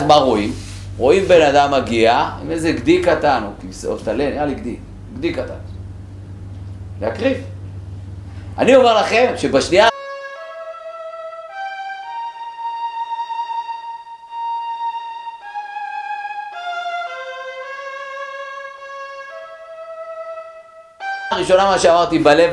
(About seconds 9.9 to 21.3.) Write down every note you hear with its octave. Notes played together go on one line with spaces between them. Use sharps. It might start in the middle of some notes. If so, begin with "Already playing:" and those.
Already playing: C#5
E5
G5
A#5
A#5
A#5
G#5
F5
C5
C#5
C#5
E5
G5